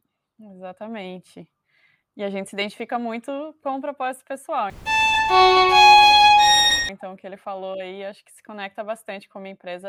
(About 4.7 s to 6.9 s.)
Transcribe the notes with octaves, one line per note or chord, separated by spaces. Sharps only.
A5
F#4
G#5
A#6